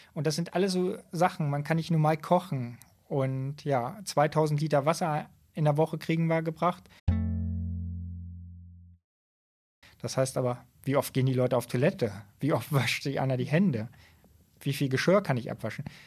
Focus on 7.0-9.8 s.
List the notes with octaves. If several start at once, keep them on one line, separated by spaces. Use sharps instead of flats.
F2 A3